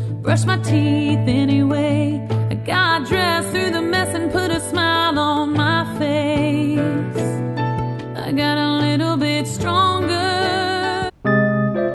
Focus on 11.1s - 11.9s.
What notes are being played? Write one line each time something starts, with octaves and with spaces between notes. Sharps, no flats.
C3 G#3 D#6 A6
F4 C5 D5 E5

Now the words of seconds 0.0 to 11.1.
brush my teeth anyway. I got dressed through the mess and put a smile on my face. I got a little bit stronger.